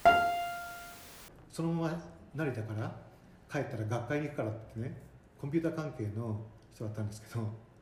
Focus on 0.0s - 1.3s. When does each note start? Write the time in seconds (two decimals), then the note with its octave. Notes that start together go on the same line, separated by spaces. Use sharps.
0.05 F5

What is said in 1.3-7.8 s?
そのまま成田から帰ったら学会に行くからってねコンピューター関係の人だったんですけど